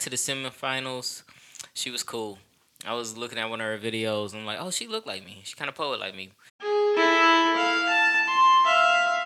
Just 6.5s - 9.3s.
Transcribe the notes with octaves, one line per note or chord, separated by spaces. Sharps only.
G#4
E4 A4
F5
A5
C6
E5 F5